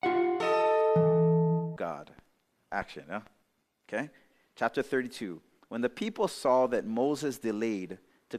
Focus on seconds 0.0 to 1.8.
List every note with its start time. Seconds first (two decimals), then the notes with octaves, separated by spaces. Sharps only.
0.03 F4 G4 F#5
0.40 A4 D#5
0.96 E3